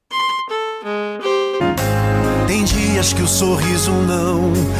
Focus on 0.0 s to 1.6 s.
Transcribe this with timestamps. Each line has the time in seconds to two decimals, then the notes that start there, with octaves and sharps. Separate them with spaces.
0.11 C6
0.49 A4
0.84 G#3
1.21 G4 C5